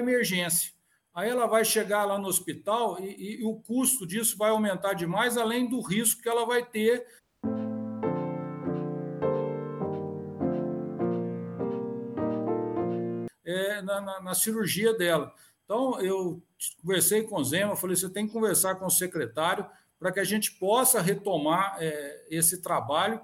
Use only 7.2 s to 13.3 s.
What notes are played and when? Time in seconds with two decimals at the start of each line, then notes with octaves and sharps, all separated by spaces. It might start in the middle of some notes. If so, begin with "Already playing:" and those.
7.44 A2 A3 C4
8.03 D3 F3 C4 A4 C5
8.62 D3 F3 C4
9.22 D3 G3 A#3 A4 C5
9.80 G2 D#3 G3 A#3
10.40 D3 F3 A3 C4 F4
10.99 A#2 F3 A#3 F4
11.58 C3 G3 A#3
12.17 A#2 G3 A#3 D#4 G4
12.47 F4 A4
12.76 A#2 F3 A#3 F4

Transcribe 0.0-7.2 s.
emergência. Aí ela vai chegar lá no hospital e, e o custo disso vai aumentar demais, além do risco que ela vai ter